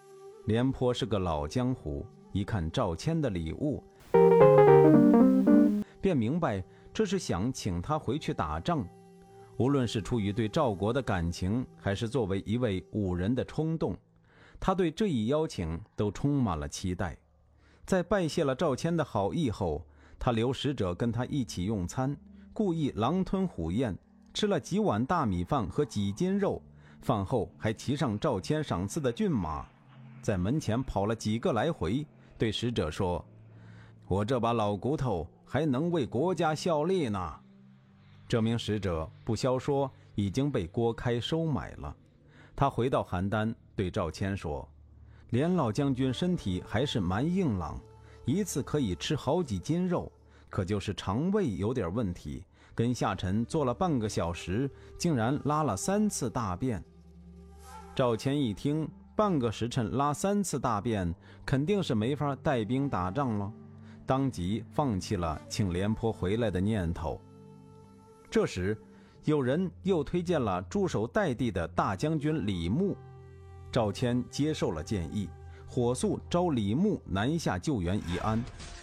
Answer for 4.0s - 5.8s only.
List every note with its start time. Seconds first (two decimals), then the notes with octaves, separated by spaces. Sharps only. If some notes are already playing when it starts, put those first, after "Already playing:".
4.14 F3 G4 A#4
4.31 A#4
4.40 D3 G#4 C5
4.58 G#4
4.67 D3 G4 A#4
4.84 D#4
4.94 G3 A#3 D4
5.14 A#3
5.20 G3 C4
5.47 G#3 A#3 D4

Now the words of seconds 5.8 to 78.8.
便明白这是想请他回去打仗。无论是出于对赵国的感情，还是作为一位武人的冲动，他对这一邀请都充满了期待。在拜谢了赵谦的好意后，他留使者跟他一起用餐，故意狼吞虎咽，吃了几碗大米饭和几斤肉。饭后还骑上赵谦赏赐的骏马，在门前跑了几个来回，对使者说：“我这把老骨头还能为国家效力呢。”这名使者不消说已经被郭开收买了。他回到邯郸，对赵谦说。连老将军身体还是蛮硬朗，一次可以吃好几斤肉，可就是肠胃有点问题，跟下沉坐了半个小时，竟然拉了三次大便。赵谦一听，半个时辰拉三次大便，肯定是没法带兵打仗了，当即放弃了请廉颇回来的念头。这时，有人又推荐了驻守代地的大将军李牧。赵谦接受了建议，火速召李牧南下救援宜安。